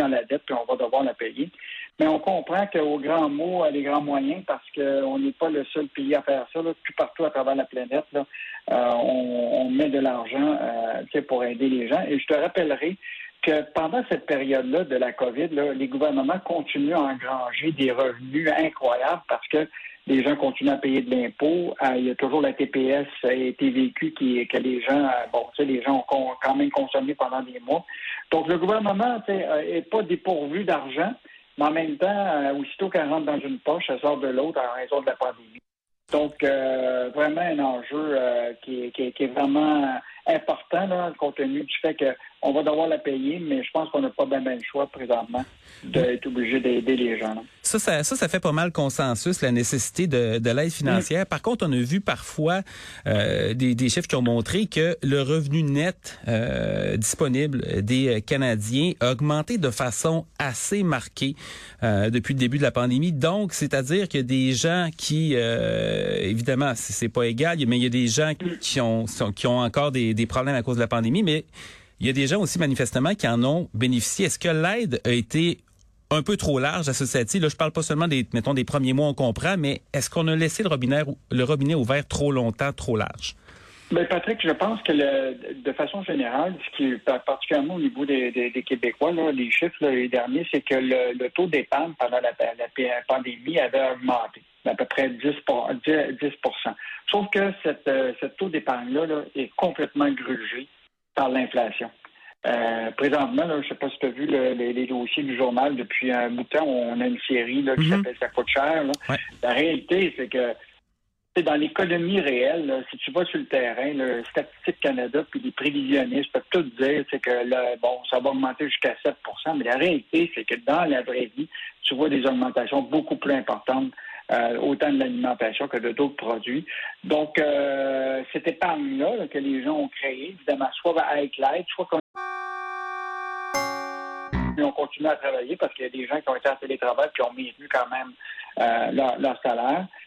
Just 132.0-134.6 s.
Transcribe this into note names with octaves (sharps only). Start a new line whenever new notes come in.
F#4 G5 D6
C#4 C6
B1 C3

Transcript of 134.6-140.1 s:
ils ont continué à travailler parce qu'il y a des gens qui ont été en télétravail qui ont maintenu quand même euh, leur, leur, salaire.